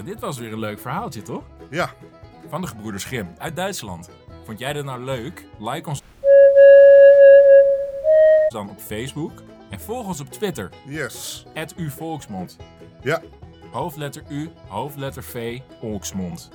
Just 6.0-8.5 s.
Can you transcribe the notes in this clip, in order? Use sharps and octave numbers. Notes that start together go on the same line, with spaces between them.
C#5
C#5
D#5